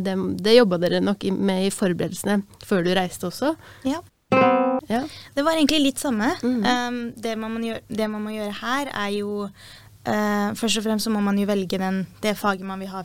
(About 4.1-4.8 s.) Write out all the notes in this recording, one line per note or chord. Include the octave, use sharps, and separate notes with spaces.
B3 C4 C5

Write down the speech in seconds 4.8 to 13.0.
Ja. Det var egentlig litt samme. Mhm. Um, det, man må gjøre, det man må gjøre her, er jo eh, Først og fremst så må man jo velge den, det faget man vil ha